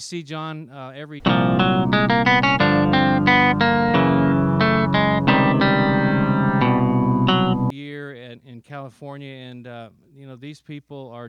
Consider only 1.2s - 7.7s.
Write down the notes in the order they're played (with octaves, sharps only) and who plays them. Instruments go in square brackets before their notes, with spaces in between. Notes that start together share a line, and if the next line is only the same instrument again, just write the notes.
[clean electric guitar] C2 A#2 F3 F#3
F#3
G#3
A#3
B3
C#4
G2 D3 F3 D4
C4
B3
A#3
F#2 C#3 E3
A3
G#3
C#2 C3 D#3 G3
G3
C2 B2
F#3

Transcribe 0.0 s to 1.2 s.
see John uh, every